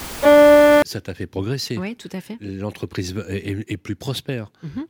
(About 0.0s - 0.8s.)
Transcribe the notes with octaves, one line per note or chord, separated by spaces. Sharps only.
D4